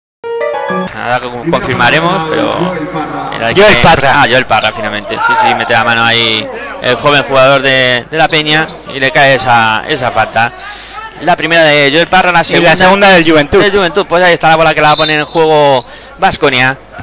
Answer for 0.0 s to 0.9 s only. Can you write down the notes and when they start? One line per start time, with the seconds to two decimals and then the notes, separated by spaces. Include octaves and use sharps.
0.24 A#4
0.41 D5 D#5 B6
0.53 B4 C#5 G#5 A5
0.69 F#3 D6 G#6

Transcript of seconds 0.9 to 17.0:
Ahora confirmaremos, pero. Yo el Parra. Ah, yo el Parra, finalmente. Sí, sí, mete la mano ahí el joven jugador de, de la Peña y le cae esa, esa falta. La primera de Joel Parra, la segunda. Y la segunda del Juventud. Del Juventud, pues ahí está la bola que la va a poner en juego Vasconia.